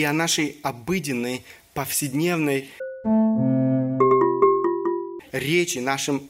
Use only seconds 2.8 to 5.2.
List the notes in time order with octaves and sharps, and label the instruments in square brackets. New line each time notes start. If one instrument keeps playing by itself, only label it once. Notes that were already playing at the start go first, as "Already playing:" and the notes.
Already playing: [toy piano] C5
[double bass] A3
C3
[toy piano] G4
G4
F4
G4
F4
F4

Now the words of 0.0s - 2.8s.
о нашей обыденной, повседневной